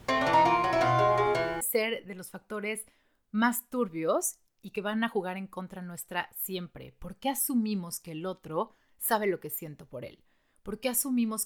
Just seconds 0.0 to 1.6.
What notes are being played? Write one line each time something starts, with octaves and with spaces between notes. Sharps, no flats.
A3 C4
D4
E3
D#4
A#3 F4
F#3
E4
B2 F4
G#3
G#3
E3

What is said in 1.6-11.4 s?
ser de los factores más turbios y que van a jugar en contra nuestra siempre. ¿Por qué asumimos que el otro sabe lo que siento por él? ¿Por qué asumimos